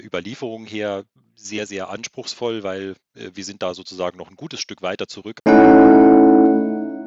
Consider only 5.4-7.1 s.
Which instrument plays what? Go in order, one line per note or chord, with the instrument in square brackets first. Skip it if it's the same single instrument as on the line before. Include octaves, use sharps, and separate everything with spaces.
[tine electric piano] A3 C#4 D#4 E4 F#5